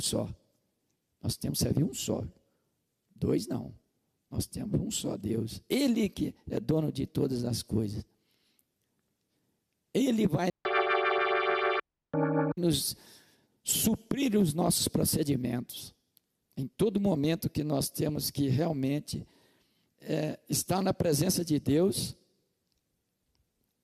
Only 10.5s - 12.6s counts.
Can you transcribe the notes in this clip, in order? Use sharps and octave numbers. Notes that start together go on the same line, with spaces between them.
F#4 G4 A4 D5 F5 G5
D#3 C#4 D4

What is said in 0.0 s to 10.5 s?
só. Nós temos que servir um só. Dois não. Nós temos um só Deus. Ele que é dono de todas as coisas. Ele vai